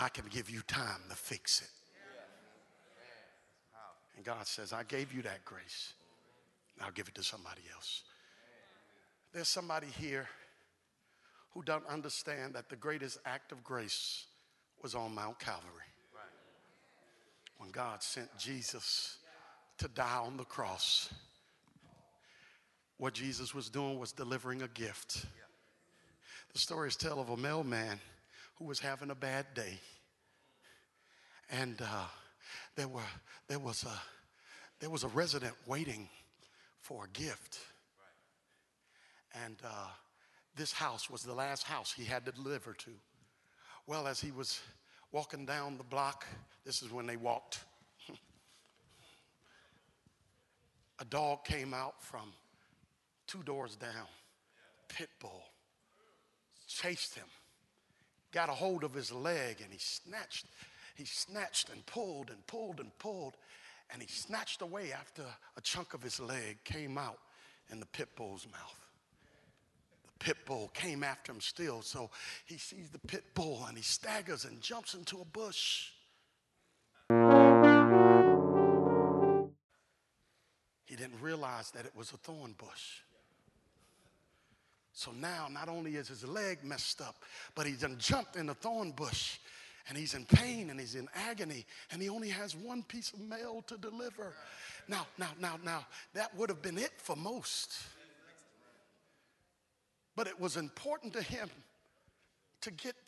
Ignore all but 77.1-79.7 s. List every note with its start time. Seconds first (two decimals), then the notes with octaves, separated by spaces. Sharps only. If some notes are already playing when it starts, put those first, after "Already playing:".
Already playing: A#2
77.28 C#4
77.59 D4
77.90 F#4
78.22 F#2 D3
78.54 G4
78.85 A#4
79.17 G4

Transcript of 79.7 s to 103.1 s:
he didn't realize that it was a thorn bush. So now, not only is his leg messed up, but he's jumped in a thorn bush and he's in pain and he's in agony and he only has one piece of mail to deliver. Now, now, now, now, that would have been it for most. But it was important to him to get